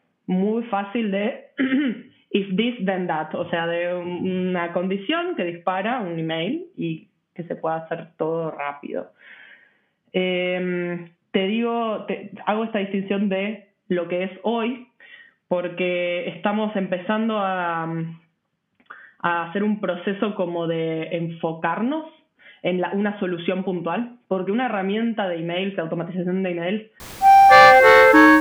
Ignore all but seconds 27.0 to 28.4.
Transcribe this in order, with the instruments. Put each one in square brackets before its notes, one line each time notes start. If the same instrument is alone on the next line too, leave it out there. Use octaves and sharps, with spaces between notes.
[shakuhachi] G5
[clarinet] C5 [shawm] D5
[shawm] F#4 [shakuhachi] A4
[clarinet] D#4 [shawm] C#5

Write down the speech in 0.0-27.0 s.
muy fácil de if this then that, o sea, de una condición que dispara un email y que se pueda hacer todo rápido. Eh, te digo, te, hago esta distinción de lo que es hoy, porque estamos empezando a, a hacer un proceso como de enfocarnos en la, una solución puntual, porque una herramienta de emails, de automatización de emails,